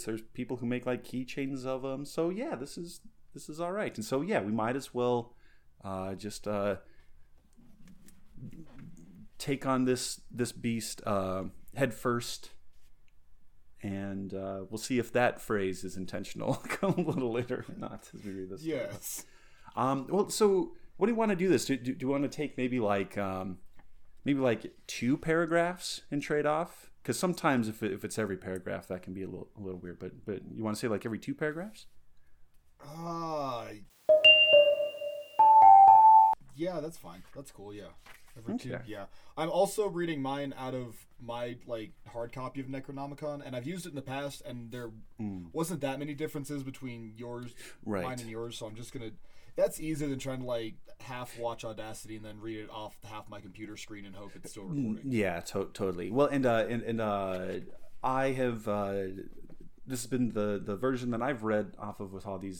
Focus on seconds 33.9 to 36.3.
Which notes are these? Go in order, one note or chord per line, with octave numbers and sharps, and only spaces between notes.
D#5
F7
D5
A5
G5
A5